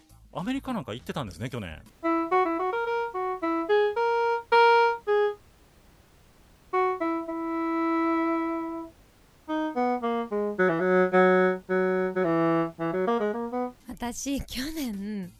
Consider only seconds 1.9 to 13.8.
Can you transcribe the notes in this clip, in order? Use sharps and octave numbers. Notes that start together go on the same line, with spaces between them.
E4
F#4
E4
F#4
A#4
A#4
F#4
E4
G#4
A#4
A#4
G#4
F#4
E4
E4
D#4
B3
A#3
G#3
F#3
E3
F#3
F#3
F#3
F#3
E3
E3
F#3
A#3
G#3
A#3
B3